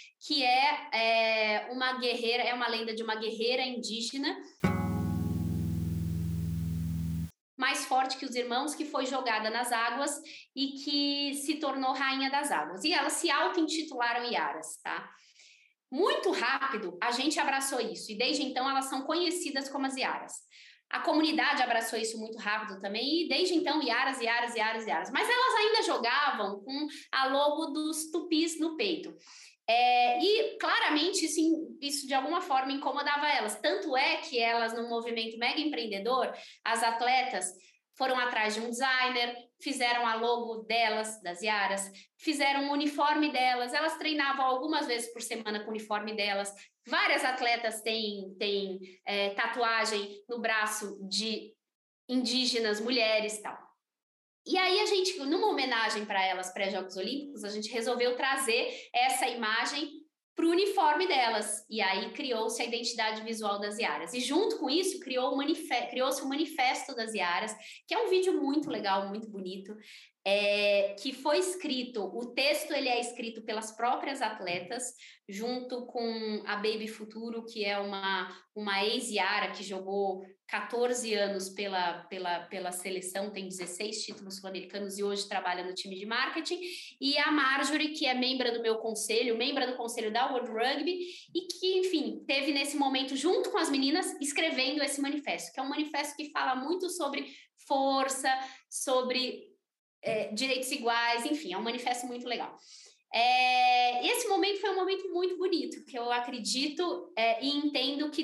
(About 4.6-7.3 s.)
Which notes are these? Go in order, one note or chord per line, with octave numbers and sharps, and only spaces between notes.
E2 G#2 F#3